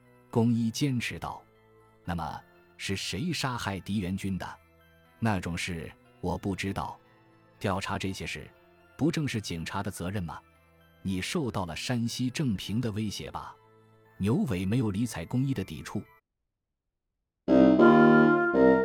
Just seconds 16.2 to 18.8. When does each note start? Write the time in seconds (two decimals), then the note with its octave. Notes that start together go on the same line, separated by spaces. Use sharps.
17.48 C2 D#4
17.79 D#2 F4
18.53 C2 A#4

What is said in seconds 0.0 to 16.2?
宫一坚持道：“那么是谁杀害狄元军的？那种事我不知道。调查这些事，不正是警察的责任吗？你受到了山西正平的威胁吧？”牛尾没有理睬宫一的抵触，